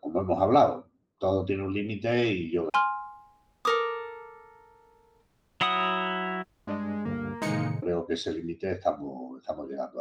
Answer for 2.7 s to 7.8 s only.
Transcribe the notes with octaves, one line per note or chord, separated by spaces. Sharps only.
G#5 C6 F6
A4 A#4 D6 D#6
F#3 E4 F#5 D#6
G2 G#3 D4 D#5
D2 G2 D3 A#3
A2 C3 D#3 E3 G#3 D#4 C#7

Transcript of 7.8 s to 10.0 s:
creo que ese límite estamos, llegando